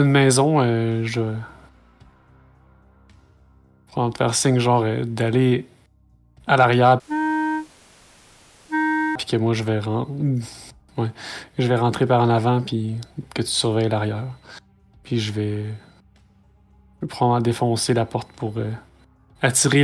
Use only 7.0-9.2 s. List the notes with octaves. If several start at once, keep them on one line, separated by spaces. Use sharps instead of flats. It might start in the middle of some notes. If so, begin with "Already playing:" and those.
D#4
D#4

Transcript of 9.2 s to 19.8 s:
puis que moi, je vais, ren- ouais, je vais rentrer par en avant, puis que tu surveilles l'arrière. Puis je vais. Je vais probablement défoncer la porte pour euh, attirer